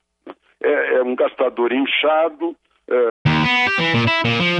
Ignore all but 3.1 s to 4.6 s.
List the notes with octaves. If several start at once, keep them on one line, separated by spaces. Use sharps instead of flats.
D#2
B3
G4
E3
A#2
E4
A#2
F3